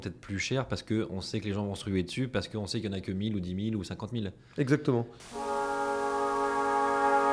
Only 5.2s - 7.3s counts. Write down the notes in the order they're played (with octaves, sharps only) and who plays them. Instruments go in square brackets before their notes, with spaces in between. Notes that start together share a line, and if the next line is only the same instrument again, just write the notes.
[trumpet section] A#3 C#4 G#4